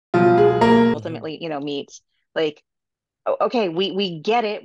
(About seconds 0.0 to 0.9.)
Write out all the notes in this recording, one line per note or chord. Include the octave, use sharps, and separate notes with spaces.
B2 F3 F#3 F4
G#3 G#4
A#3 A#4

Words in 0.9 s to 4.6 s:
ultimately, mm-hmm. you know, meets. Like, okay, we we get it.